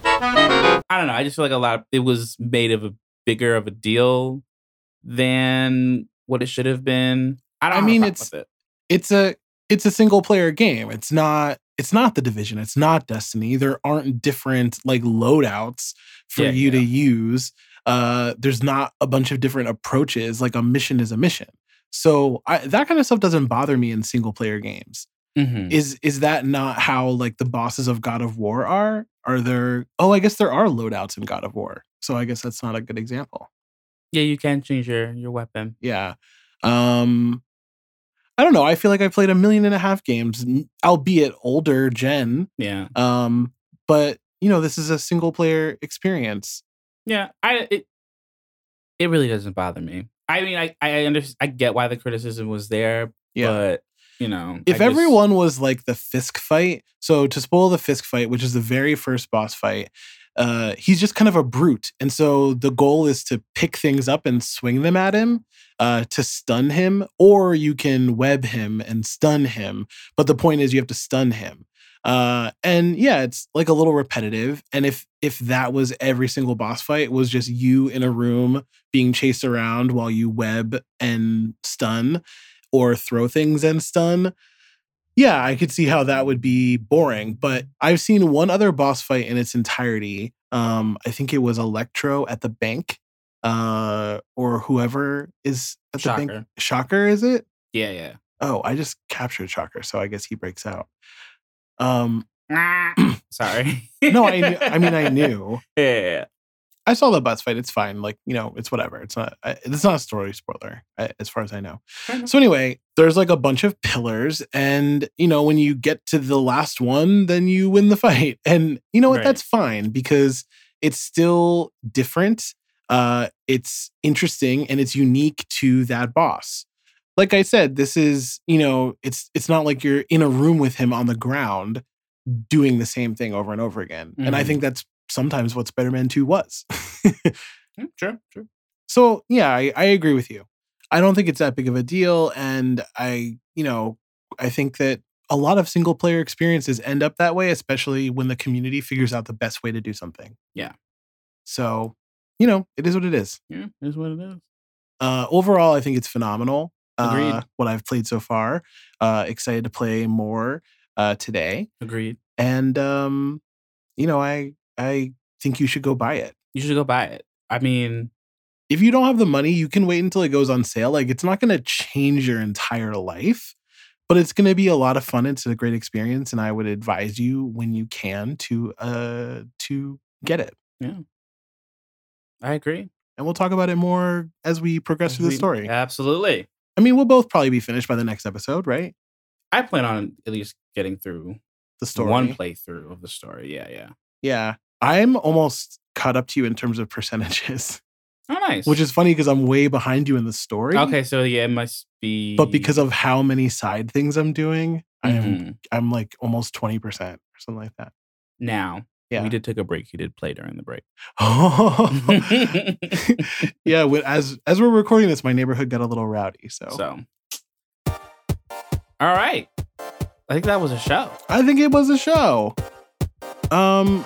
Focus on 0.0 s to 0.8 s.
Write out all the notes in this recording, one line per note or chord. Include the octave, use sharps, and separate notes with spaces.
E4 A4 A#4 C#5
B3
D3 G3 E4 D#5
C#3 A#3 C4 F#4 A#4
C#3 F3 G3 F#4 G#4 B4